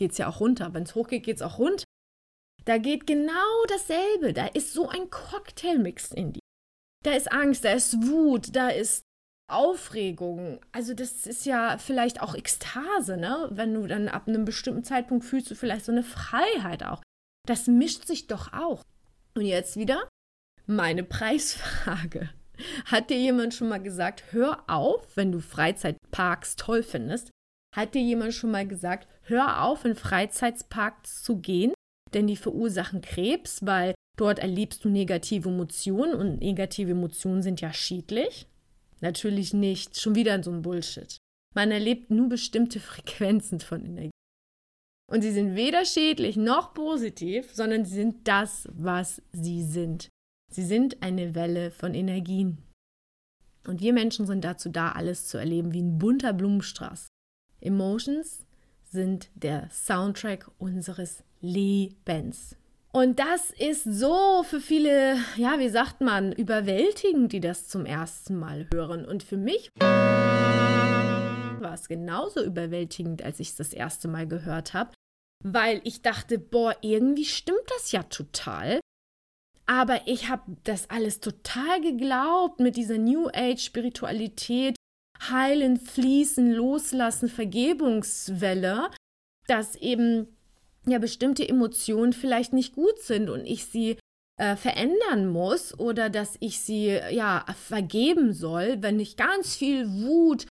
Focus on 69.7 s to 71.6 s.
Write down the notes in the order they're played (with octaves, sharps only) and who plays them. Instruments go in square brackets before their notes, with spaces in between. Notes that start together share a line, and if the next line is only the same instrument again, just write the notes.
[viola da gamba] A#2 [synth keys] G3 D#5 [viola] B3 [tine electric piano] C#5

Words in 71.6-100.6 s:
war es genauso überwältigend, als ich es das erste Mal gehört habe, weil ich dachte, boah, irgendwie stimmt das ja total. Aber ich habe das alles total geglaubt mit dieser New Age Spiritualität, heilen, fließen, loslassen, Vergebungswelle, dass eben ja bestimmte Emotionen vielleicht nicht gut sind und ich sie äh, verändern muss oder dass ich sie ja vergeben soll, wenn ich ganz viel Wut